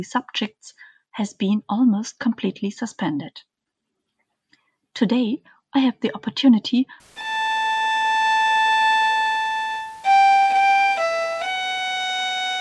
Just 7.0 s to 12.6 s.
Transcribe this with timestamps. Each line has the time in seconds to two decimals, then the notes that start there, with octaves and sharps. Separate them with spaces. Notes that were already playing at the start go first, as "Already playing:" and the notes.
7.22 A5
10.06 G5
10.53 G5
11.00 E5
11.47 F#5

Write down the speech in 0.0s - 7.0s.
subjects has been almost completely suspended. Today, I have the opportunity